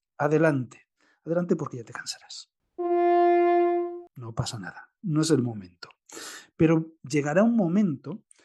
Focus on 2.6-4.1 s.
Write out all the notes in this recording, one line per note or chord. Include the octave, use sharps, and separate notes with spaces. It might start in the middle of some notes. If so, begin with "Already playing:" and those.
F4